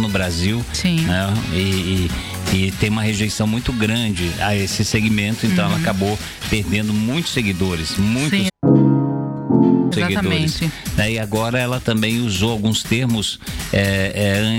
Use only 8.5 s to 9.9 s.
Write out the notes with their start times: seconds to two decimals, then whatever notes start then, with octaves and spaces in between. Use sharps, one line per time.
8.63 C#3 E3 G#3 B3 D#4
9.49 C3 F3 A3 C#4